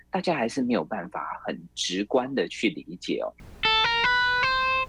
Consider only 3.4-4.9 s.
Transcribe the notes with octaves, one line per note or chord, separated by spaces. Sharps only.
A4
A#4
B4
C5